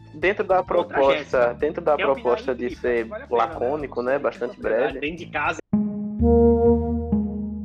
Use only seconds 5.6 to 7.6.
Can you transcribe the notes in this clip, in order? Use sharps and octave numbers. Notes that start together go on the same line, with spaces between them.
G#3
D#2 A#3
D#2
G#3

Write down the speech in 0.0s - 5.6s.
Dentro da proposta, dentro da é proposta de ser vale pena, né? lacônico, né, bastante Oportunidade breve, de casa.